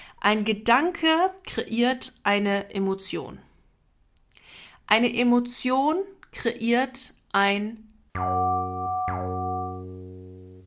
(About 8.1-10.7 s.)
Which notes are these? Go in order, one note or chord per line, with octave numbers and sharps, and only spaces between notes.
F#2 F#5 D6
F#2